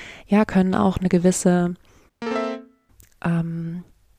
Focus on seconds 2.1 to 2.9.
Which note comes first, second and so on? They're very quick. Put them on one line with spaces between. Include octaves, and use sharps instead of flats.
A#3 A4 C4 E5